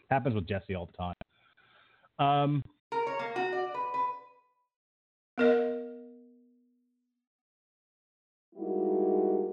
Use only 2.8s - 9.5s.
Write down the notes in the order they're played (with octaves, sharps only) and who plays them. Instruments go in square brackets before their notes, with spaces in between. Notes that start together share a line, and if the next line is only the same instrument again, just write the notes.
[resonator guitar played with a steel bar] A#4
C#5
A#3
F#4
D5
B4
B4
[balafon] B3 A#4 D#5
[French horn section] G3 G#3 A#3 D#4 E4 F#4